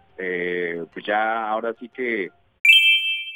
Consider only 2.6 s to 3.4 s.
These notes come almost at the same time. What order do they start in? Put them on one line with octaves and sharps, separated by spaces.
D7 E7 G7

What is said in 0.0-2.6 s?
eh, pues ya ahora sí que